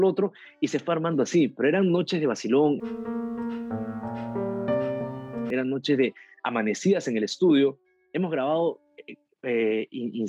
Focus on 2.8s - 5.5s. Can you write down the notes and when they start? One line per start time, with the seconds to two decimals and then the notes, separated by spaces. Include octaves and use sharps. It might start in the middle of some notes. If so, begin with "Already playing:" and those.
Already playing: A3 A#3
3.05 A#3
3.38 A#3
3.71 A2
4.03 A#2
4.35 G3
4.68 C3 D5
5.01 C3
5.33 A#3